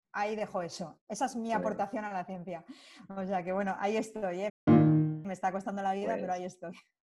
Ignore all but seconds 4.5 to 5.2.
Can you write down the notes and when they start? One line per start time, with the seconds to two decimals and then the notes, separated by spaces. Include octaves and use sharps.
4.67 A#2 D#3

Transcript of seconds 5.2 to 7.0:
me está costando la vida, pero ahí pues estoy.